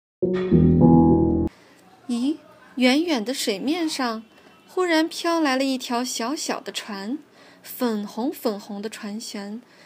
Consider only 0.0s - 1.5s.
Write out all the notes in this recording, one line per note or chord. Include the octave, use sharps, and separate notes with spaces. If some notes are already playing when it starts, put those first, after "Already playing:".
F#3
E1
E2
B2